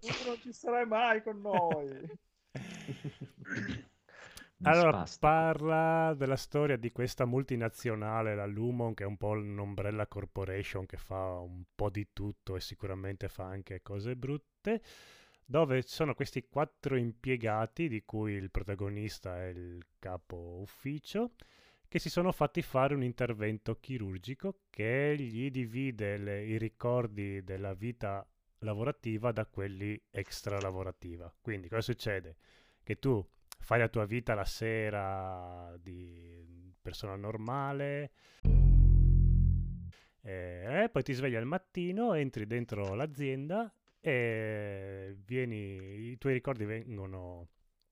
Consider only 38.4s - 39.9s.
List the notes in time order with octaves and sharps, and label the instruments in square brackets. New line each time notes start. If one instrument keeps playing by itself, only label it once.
[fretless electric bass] F1